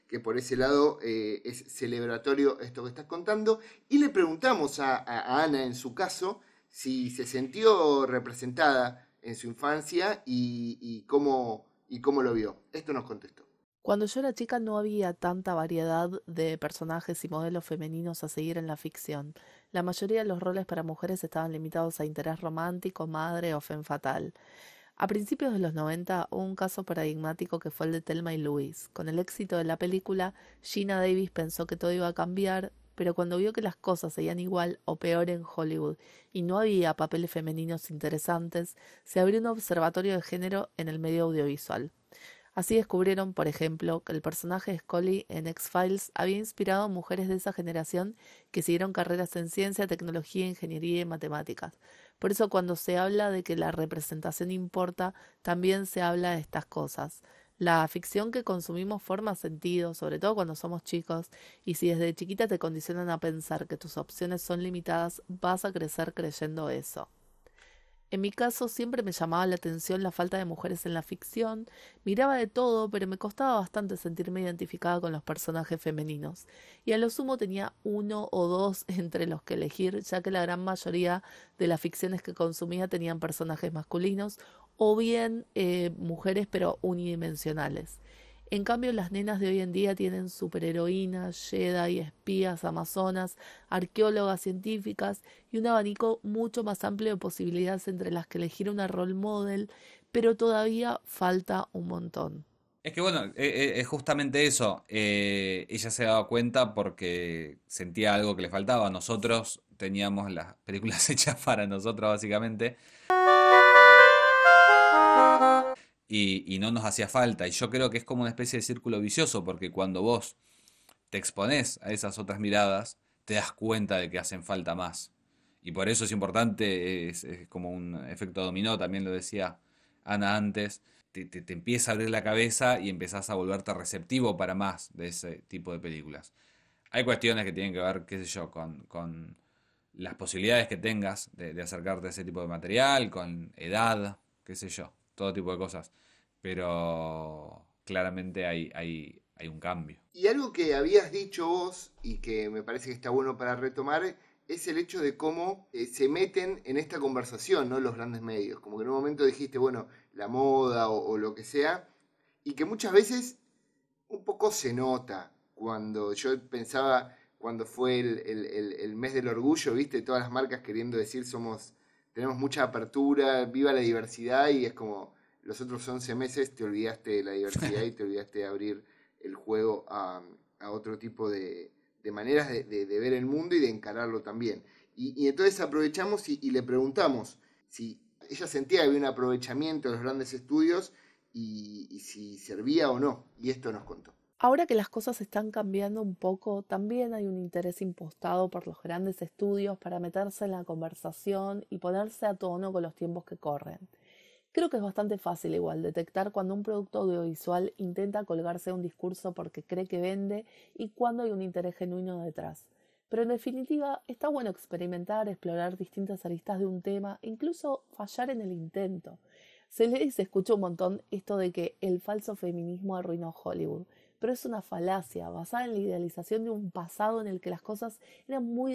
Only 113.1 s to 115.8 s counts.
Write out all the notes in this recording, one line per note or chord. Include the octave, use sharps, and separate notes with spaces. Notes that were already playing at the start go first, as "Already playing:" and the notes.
Already playing: F#4
D5
B4
D5
C5
C5
F5
G#4
D#4
C4
C4